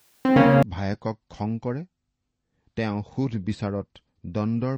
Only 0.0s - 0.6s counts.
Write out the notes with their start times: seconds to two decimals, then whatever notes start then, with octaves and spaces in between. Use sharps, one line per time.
0.25 C4
0.36 C#3 A#3 C#4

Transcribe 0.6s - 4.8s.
ভায়েকক খং কৰে তেওঁ সুধ বিচাৰত দণ্ডৰ